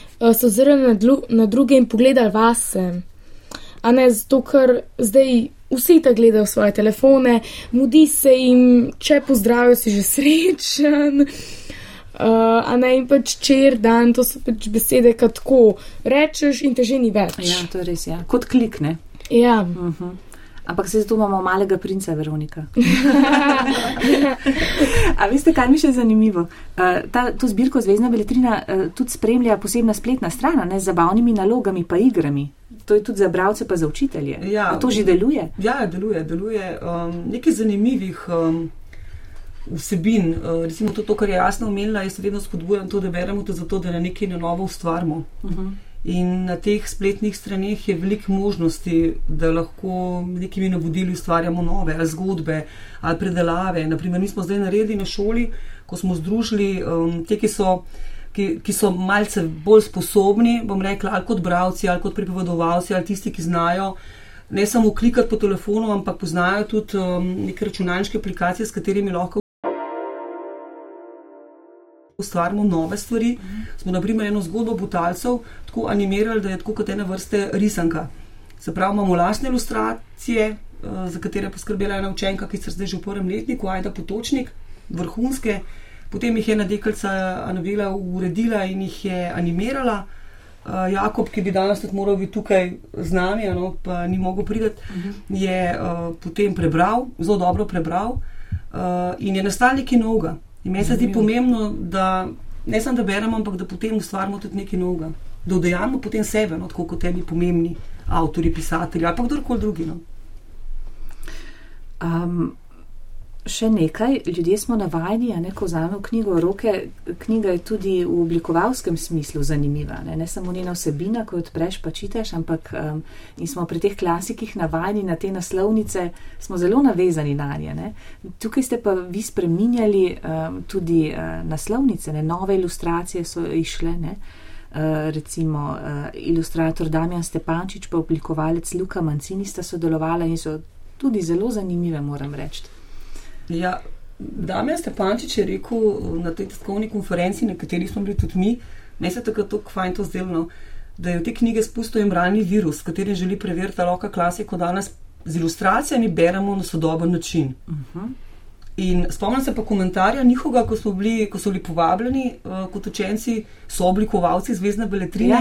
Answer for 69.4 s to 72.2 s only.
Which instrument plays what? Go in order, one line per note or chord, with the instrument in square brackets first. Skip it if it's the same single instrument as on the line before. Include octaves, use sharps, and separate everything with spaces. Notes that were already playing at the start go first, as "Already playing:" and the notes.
[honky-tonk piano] D4 E4 F4 G4 A#4 C5